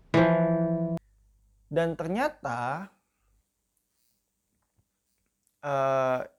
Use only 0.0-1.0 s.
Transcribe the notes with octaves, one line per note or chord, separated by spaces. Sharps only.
E3 F3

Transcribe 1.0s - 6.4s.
dan ternyata uh,